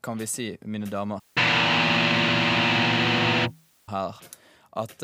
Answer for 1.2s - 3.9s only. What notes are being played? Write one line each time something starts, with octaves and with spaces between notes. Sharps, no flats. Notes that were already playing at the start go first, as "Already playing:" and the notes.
E2 A#2